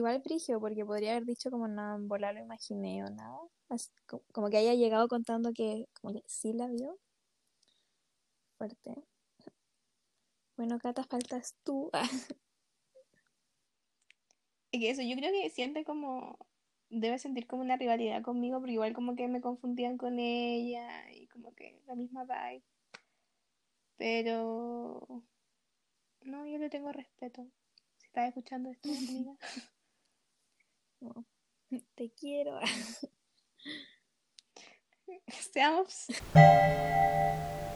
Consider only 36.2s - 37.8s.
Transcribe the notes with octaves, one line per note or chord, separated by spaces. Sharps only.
D#3 D5 F5 G5 B6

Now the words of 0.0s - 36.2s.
igual Brigio, porque podría haber dicho como no, en volar lo imaginé o nada. Así co- como, que haya llegado contando que como que sí la vio. Fuerte. Bueno, Cata, faltas tú. Es que eso, yo creo que siente como... Debe sentir como una rivalidad conmigo, porque igual como que me confundían con ella y como que la misma vibe. Pero... No, yo le tengo respeto. Si estás escuchando esto, amiga. Como, Te quiero. Seamos